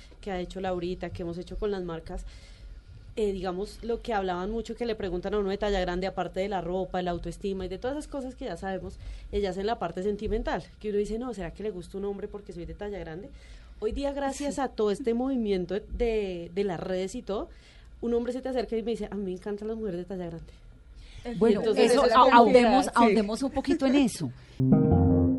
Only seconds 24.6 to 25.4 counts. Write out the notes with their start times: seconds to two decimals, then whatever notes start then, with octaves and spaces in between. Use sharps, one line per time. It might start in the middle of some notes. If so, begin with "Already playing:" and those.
Already playing: C3
24.72 D#3 G#3
24.84 C4
24.91 F2
24.97 C4
25.10 F2